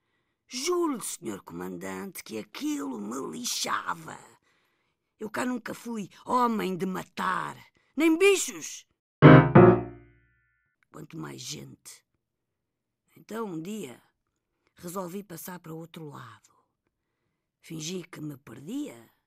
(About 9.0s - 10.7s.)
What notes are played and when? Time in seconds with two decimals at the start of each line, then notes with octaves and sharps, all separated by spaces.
9.22 C#2 C3 D#3
9.55 A#1 A#2 F#3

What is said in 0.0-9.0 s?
Juro-lhe, senhor comandante, que aquilo me lixava. Eu cá nunca fui homem de matar, nem bichos,